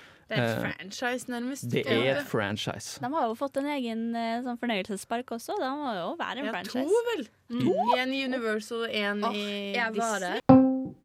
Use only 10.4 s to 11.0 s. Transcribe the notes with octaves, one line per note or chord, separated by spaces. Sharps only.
C4